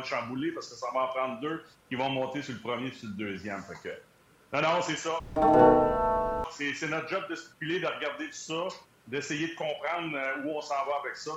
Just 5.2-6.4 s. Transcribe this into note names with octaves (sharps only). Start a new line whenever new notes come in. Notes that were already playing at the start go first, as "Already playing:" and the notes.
D#3
A3
D#3
B2
A3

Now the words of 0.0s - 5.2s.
être chamboulés parce que ça va en prendre deux qui vont monter sur le premier et sur le deuxième. Fait que... Non, non, c'est ça.